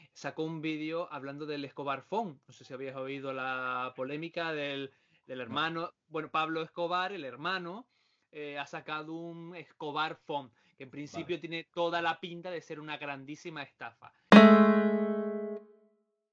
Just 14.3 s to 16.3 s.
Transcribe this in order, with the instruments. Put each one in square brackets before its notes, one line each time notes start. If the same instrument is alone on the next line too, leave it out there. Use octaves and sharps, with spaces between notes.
[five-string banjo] G#3 A3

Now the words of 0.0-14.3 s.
sacó un vídeo hablando del Escobar Phone. No sé si habías oído la polémica del, del hermano, bueno, Pablo Escobar, el hermano, eh, ha sacado un Escobar Phone, que en principio tiene toda la pinta de ser una grandísima estafa.